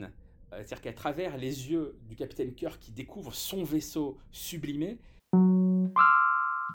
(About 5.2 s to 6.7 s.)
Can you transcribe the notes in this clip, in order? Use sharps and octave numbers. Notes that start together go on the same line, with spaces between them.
F#3
C6 D6 E6 F6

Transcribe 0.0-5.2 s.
Euh, c'est-à-dire qu'à travers les yeux du capitaine Kirk qui découvre son vaisseau sublimé,